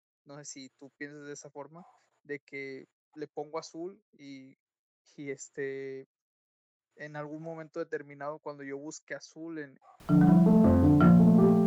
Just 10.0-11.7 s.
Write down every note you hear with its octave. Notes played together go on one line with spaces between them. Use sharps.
D3 F3
G3
F3 E4
A3
F2
D3
A#2 F3
A3
G4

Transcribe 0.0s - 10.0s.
no sé si tú piensas de esa forma, de que le pongo azul y, y este, en algún momento determinado cuando yo busque azul en,